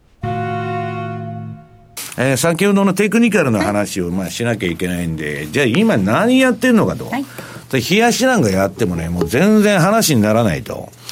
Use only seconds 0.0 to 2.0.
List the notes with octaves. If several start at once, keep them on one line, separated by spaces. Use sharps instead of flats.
A2 C3 D#3 F4 F#4 F5